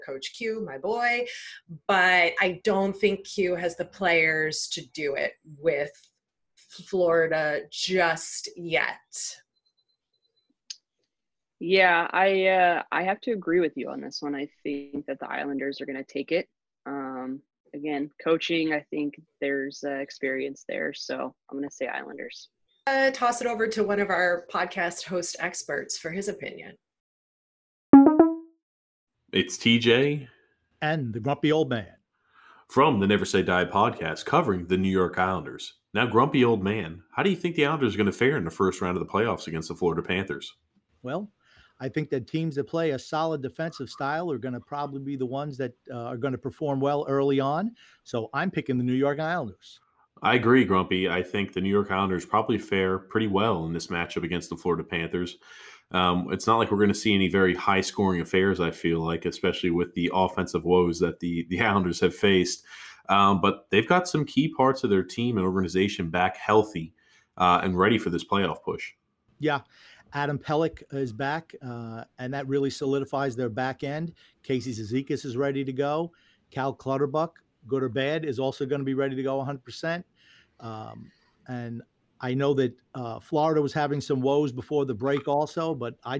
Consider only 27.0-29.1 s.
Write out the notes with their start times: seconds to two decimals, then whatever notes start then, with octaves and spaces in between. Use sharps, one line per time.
27.93 C#4
28.06 D#4
28.19 E4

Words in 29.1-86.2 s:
It's TJ and the grumpy old man. from the Never Say Die podcast covering the New York Islanders. Now, grumpy old man, how do you think the Islanders are going to fare in the first round of the playoffs against the Florida Panthers? Well, I think that teams that play a solid defensive style are going to probably be the ones that uh, are going to perform well early on. So I'm picking the New York Islanders. I agree, Grumpy. I think the New York Islanders probably fare pretty well in this matchup against the Florida Panthers. Um, it's not like we're going to see any very high scoring affairs, I feel like, especially with the offensive woes that the, the Islanders have faced. Um, but they've got some key parts of their team and organization back healthy uh, and ready for this playoff push. Yeah. Adam Pelech is back, uh, and that really solidifies their back end. Casey Cizikas is ready to go. Cal Clutterbuck, good or bad, is also going to be ready to go 100%. Um, and I know that uh, Florida was having some woes before the break, also, but I